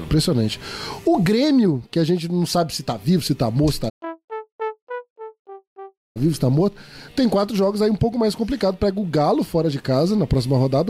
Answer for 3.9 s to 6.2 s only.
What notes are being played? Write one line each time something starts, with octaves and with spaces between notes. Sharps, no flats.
E4
A4
A4
B4
A4
G4
G4